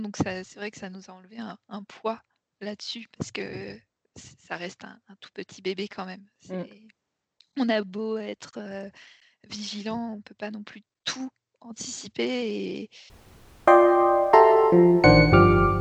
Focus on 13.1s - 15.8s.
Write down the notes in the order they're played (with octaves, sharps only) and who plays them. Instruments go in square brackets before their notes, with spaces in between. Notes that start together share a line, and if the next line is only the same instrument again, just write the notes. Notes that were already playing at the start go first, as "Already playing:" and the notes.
[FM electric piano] F4 D5 D#5 G5 C6
F#4 G4 A4 E5 A#5 C6
F3
A1 D#3 D4 C5 F#5 C#7
G1 F3 G4 D6 F6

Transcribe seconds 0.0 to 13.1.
Donc, c'est vrai que ça nous a enlevé un, poids là-dessus parce que ça reste un, tout petit bébé quand même. Mm. On a beau être euh, vigilant, on ne peut pas non plus tout anticiper et